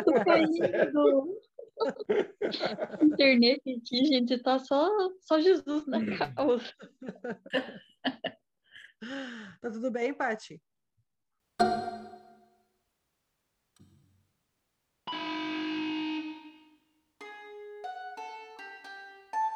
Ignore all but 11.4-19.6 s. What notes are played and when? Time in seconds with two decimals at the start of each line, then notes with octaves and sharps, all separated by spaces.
11.60 A#3 F#4 A#4 F5 G5
15.08 D#4 B5
17.21 G#4
17.84 F#5
18.17 A4
18.59 G4
18.84 G4
19.33 A5